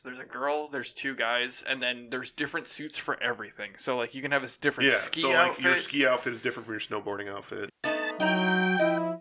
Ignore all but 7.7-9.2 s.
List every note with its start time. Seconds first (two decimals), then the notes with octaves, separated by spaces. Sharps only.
7.84 A3 B3 D#4 A5
8.20 F#3 D#4 E4 G5 A#5
8.79 F3 E4 D#5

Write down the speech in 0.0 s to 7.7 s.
There's a girl, there's two guys, and then there's different suits for everything. So like you can have a different Yeah. ski so like outfit. your ski outfit is different from your snowboarding outfit.